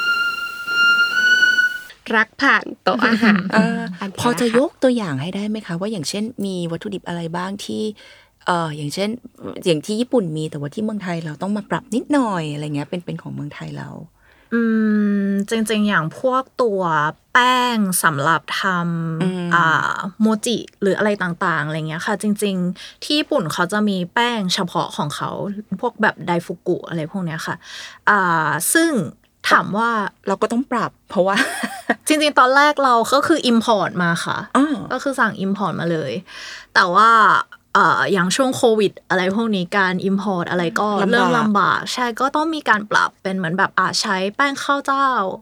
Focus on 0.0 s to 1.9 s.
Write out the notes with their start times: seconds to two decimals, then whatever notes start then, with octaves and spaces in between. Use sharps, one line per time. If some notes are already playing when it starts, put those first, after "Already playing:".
Already playing: F6
0.69 F6
1.14 F#6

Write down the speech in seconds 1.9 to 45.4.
รักผ่านโต๊ะอาหารเอ่ออนเนี้ยพอจะค่ยกตัวอย่างให้ได้ไหมคะ ว่าอย่างเช่นมีวัตถุดิบอะไรบ้างที่เอออย่างเช่นอย่างที่ญี่ปุ่นมีแต่ว่าที่เมืองไทยเราต้องมาปรับนิดหน่อยอะไรเงี้ยเป็นเป็นของเมืองไทยเราอืม จริง ๆ อย่างพวกตัวแป้งสำหรับทอืมำอ่าโมจิหรืออะไรต่างๆอะไรเงี้ยค่ะ จริง ๆ ที่ญี่ปุ่นเขาจะมีแป้งเฉพาะของเขาพวกแบบไดฟุกุอะไรพวกเนี้ยค่ะอ่า ซึ่งถามว่าเราก็ต้องปรับ เพราะว่า จริง ๆ ตอนแรกเราก็คือ Import มาค่ะอ้อก็คือสั่ง Import มาเลย แต่ว่า เอ่ออย่างช่วงโควิด อะไรพวกนี้การ Import อะไรก็ลำบากเริ่มลำบากใช่ก็ต้องมีการปรับเป็นเหมือนแบบอาใช้แป้งข้าวเจ้า